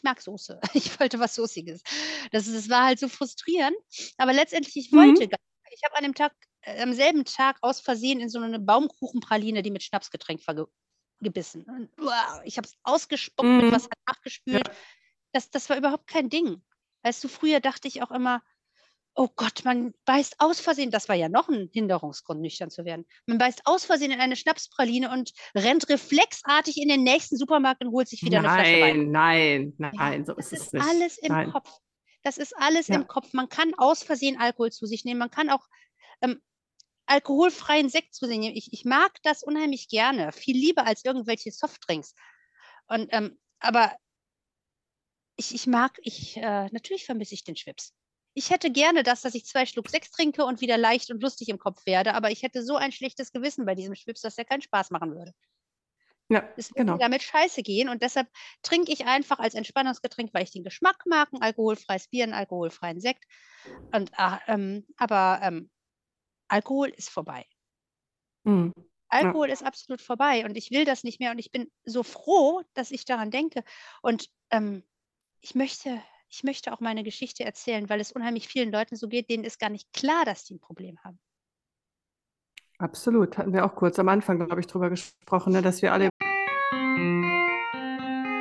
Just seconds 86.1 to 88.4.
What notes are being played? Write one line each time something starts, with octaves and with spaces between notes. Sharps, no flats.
G4
C#5
C4
F3
F4
A#4
C4
C4
G#4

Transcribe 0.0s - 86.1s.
mag Soße. Ich wollte was Soßiges. Das, das war halt so frustrierend. Aber letztendlich, ich Mhm. wollte gar nicht. Ich habe an dem Tag, äh, am selben Tag aus Versehen in so eine Baumkuchenpraline, die mit Schnapsgetränk verge gebissen. Und, uah, ich habe es ausgespuckt, mit Mhm. Wasser nachgespült. Das, das war überhaupt kein Ding. Weißt du, früher dachte ich auch immer, oh Gott, man beißt aus Versehen, das war ja noch ein Hinderungsgrund, nüchtern zu werden. Man beißt aus Versehen in eine Schnapspraline und rennt reflexartig in den nächsten Supermarkt und holt sich wieder eine Flasche Wein. Nein, nein, nein, Ja, so das ist es ist nicht. alles im Nein. Kopf. Das ist alles Ja. im Kopf. Man kann aus Versehen Alkohol zu sich nehmen. Man kann auch ähm, alkoholfreien Sekt zu sich nehmen. Ich, ich mag das unheimlich gerne. Viel lieber als irgendwelche Softdrinks. Und, ähm, aber ich, ich mag, ich, äh, natürlich vermisse ich den Schwips. Ich hätte gerne das, dass ich zwei Schluck Sekt trinke und wieder leicht und lustig im Kopf werde, aber ich hätte so ein schlechtes Gewissen bei diesem Schwips, dass der keinen Spaß machen würde. Ja, Es würde genau. damit scheiße gehen und deshalb trinke ich einfach als Entspannungsgetränk, weil ich den Geschmack mag, ein alkoholfreies Bier, einen alkoholfreien Sekt. Und, ah, ähm, aber ähm, Alkohol ist vorbei. Mhm. Alkohol ist absolut vorbei und ich will das nicht mehr und ich bin so froh, dass ich daran denke. Und ähm, ich möchte, ich möchte auch meine Geschichte erzählen, weil es unheimlich vielen Leuten so geht, denen ist gar nicht klar, dass die ein Problem haben. Absolut. Hatten wir auch kurz am Anfang, glaube ich, drüber gesprochen, ne, dass wir alle Ja.